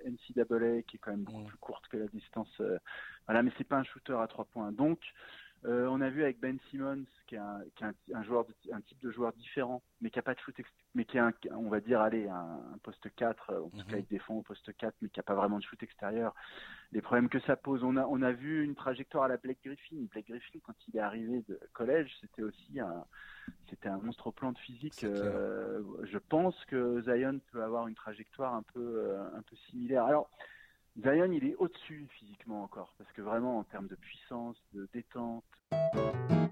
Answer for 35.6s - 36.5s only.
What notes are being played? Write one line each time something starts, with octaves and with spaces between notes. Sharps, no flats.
D#3 E5
D2 C3 E4 C#5
B2
E3 F#3 A#3 D#4 G#4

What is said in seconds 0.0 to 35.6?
NCAA, qui est quand même beaucoup plus courte que la distance. Euh, voilà, mais c'est pas un shooter à trois points. Donc, euh, on a vu avec Ben Simmons, qui est un, qui est un, joueur, un type de joueur différent, mais qui a pas de shoot, mais qui est un, on va dire, allez, un, poste 4, en tout cas il défend au poste 4, mais qui a pas vraiment de shoot extérieur. Les problèmes que ça pose, on a, on a vu une trajectoire à la Blake Griffin. Blake Griffin, quand il est arrivé de collège, c'était aussi un, c'était un monstre au plan de physique. Euh, je pense que Zion peut avoir une trajectoire un peu, euh, un peu similaire. Alors, Zion, il est au-dessus physiquement encore, parce que vraiment en termes de puissance, de détente,